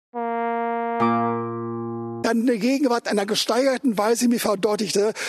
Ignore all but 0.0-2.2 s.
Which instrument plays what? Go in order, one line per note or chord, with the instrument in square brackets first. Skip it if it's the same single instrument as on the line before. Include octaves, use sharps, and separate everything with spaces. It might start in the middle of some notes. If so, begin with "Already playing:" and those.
[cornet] A#3
[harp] A#2 D6